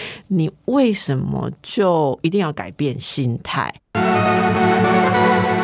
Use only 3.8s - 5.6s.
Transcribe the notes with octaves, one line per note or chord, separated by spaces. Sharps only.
A2 F#3 F5
E5
D#5
A2 F#3
A2 F#3
A2 F#3 D5
C#5
C5
A2 F#3 B4
A2 F#3